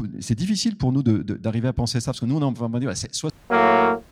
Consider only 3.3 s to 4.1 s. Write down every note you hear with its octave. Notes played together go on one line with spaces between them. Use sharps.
A2 F#3 A#3